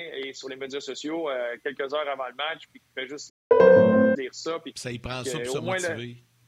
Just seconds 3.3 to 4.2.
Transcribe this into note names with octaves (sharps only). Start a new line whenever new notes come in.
B4
F#3 C5
A2
C4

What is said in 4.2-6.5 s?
lire ça. Puis ça, il prend ça pour se motiver.